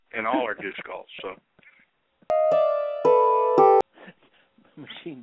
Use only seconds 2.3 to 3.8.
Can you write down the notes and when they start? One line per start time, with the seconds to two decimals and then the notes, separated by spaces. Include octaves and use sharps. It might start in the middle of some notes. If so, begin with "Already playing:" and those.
Already playing: D#5 F5
2.51 D5 E5
3.05 A4 B4
3.58 G4 A4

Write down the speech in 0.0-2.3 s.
in all our goose calls. So